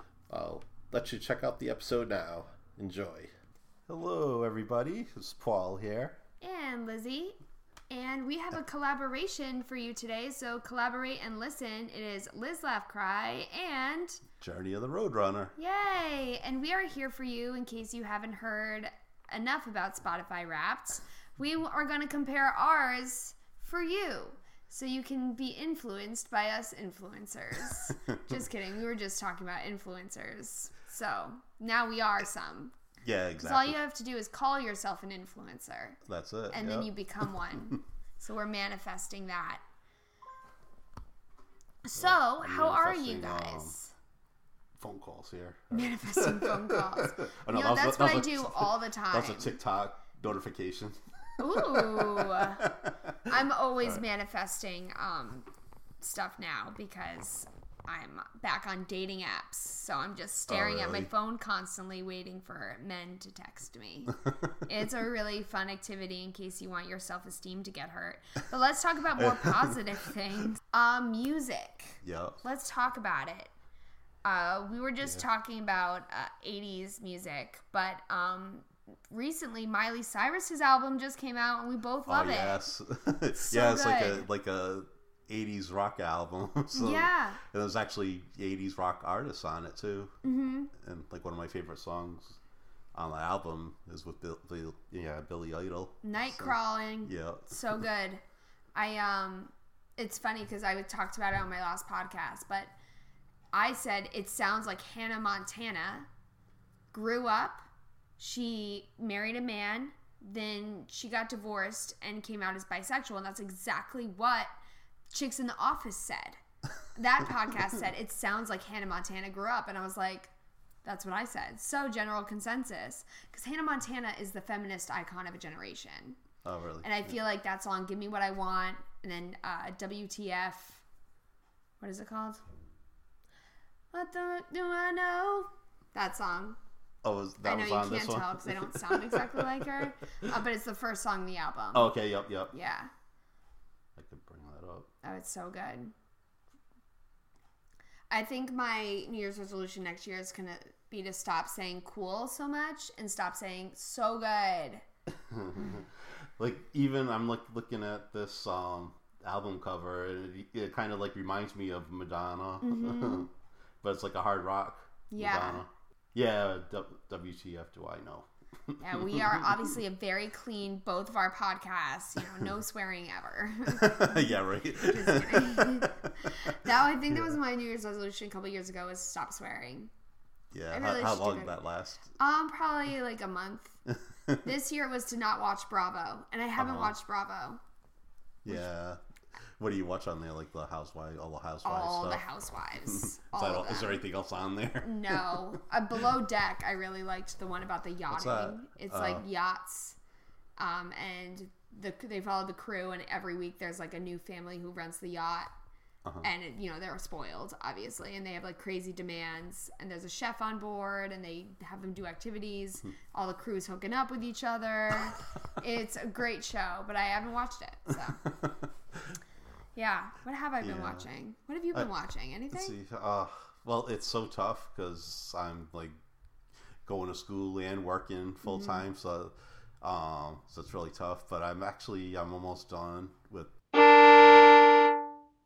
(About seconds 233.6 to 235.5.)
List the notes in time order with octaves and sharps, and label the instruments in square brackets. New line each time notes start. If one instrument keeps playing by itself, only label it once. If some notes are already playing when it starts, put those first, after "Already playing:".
[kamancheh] D4 A#4